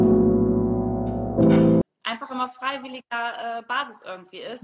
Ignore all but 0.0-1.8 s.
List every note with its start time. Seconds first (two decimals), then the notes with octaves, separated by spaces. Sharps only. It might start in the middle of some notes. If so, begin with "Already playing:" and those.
Already playing: A#1 A2 F#3 B3
1.38 A2 E3 G3 C4 E4